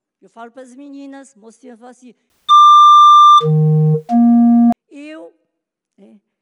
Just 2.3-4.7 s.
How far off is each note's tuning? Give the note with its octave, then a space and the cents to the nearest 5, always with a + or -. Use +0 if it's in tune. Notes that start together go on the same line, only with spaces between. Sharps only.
D6 +20
D#3 -10
A#3 +20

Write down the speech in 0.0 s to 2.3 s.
Eu falo para as meninas, mocinhas, falo assim,